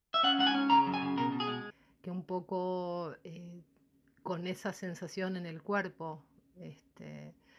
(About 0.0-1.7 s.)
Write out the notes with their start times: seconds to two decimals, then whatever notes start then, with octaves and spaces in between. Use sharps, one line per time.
0.14 E5
0.23 C#4 F#5
0.39 G#2 F#5
0.47 G#5
0.55 C#4
0.70 C#3 A#5
0.86 F#2
0.94 G#5
1.02 C#3
1.17 B2 A#4
1.32 B2
1.40 G#4
1.47 G#3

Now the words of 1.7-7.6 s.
un poco eh, con esa sensación en el cuerpo, este,